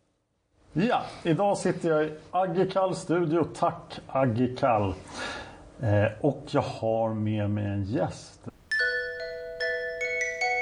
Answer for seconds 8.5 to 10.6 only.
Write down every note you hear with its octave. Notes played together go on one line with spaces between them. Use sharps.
A6
B4 E5 F#6
B4 E5
B4 E5 A6
B4 E5 C#7
B6
B4 F#5 C#7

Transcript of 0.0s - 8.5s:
Ja, idag sitter jag i Agikal studio. Tack Agikal. Eh, och jag har med mig en gäst.